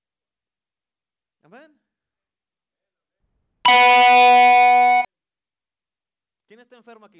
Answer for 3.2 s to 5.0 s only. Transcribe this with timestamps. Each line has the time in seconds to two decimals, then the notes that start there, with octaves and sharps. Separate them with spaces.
3.66 F#5 B5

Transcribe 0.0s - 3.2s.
Amén.